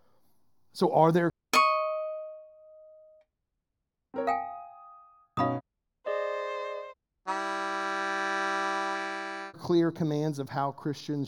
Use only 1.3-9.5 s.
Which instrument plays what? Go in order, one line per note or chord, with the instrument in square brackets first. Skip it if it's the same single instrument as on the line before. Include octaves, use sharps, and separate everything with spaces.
[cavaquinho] D#5 C#6
[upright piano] C4 A#4 C#5
[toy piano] F5 G5 G#5 [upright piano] D#6
[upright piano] B2 C#4 D#4 [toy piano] F5 B5 D#6
[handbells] G#4 D5 D#5 [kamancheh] C5
[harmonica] G3 E4